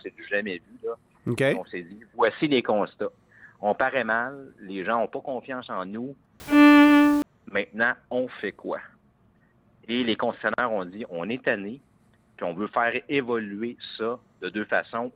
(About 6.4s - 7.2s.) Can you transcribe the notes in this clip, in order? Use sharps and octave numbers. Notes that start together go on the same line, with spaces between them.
D4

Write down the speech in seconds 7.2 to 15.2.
Maintenant, on fait quoi? Et les concessionnaires ont dit, on est tanné, puis on veut faire évoluer ça de deux façons.